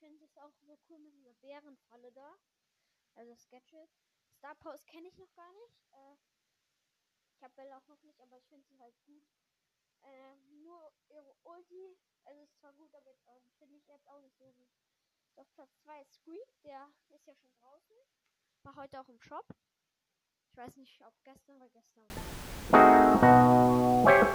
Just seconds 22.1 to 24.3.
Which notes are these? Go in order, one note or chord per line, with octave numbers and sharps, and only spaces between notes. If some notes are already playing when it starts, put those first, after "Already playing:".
A5
A3 C4 D#4 F#4 G#4 A#4
B2 D#4 F#4
G4 C5 C#5 E5 G#5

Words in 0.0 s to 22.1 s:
finde es auch so cool mit dieser Bärenfalle da. Also Sketchet. Star Pose kenne ich noch gar nicht. Äh, ich habe Bell auch noch nicht, aber ich finde sie halt gut. Äh, nur ihre Ulti, also ist zwar gut, aber äh, finde ich jetzt auch nicht so gut. Auf Platz 2 ist Squeak, der ist ja schon draußen. War heute auch im Shop. Ich weiß nicht, ob gestern, weil gestern